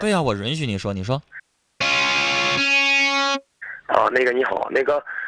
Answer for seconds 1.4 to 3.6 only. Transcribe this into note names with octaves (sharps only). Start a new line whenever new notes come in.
C#4 F4
C#4